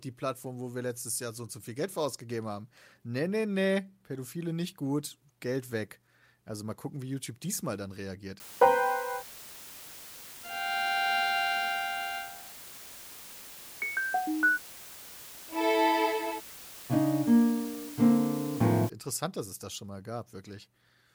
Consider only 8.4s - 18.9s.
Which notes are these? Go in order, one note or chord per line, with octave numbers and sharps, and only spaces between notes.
B4 C5 G5 A#5
F5 G5
C#7
G6
F#5
D#4
F#6
E4 A4
C#3 D4 D#4
A#3
D3 A#3 C4
F#2 A2 D#3 F3 A3 B3